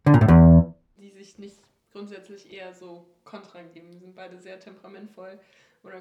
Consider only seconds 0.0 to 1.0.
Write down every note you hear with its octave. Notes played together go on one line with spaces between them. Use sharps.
D3
A#2
A2
E2